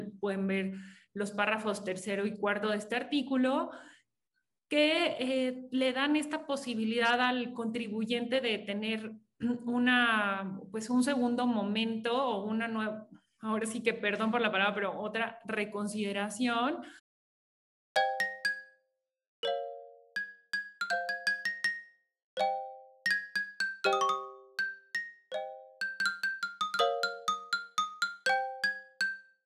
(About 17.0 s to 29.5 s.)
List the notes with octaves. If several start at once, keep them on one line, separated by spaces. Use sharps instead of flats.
C5 D#5 G5 G#6
A#6
G#6
A#4 C#5 F5
G#6
G#6
F6
C5 F5 G6
G#6
G#6
A#6
A#6
C5 D#5 G5
A#6
G#6
G#6
G6
G4 C5 D#5 G5 F6
D#6
C#6
D#6
G6
A#6
C5 D#5 G5
G6
G6
F6
G6
F6
D#6
F6
A#4 C#5 F5 D#6
F6
D#6
F6
D#6
F6
C5 G5 G6
G#6
G6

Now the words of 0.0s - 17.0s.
pueden ver los párrafos tercero y cuarto de este artículo, que eh, le dan esta posibilidad al contribuyente de tener una, pues un segundo momento o una nueva, ahora sí que perdón por la palabra, pero otra reconsideración